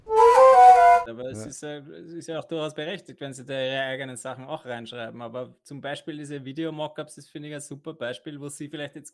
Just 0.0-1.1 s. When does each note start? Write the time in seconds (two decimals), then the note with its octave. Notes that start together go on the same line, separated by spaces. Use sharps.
0.09 A4
0.18 A#4 B5
0.27 B4
0.35 C5 G5
0.53 B4 F#5
0.71 B4 F#5
0.76 F5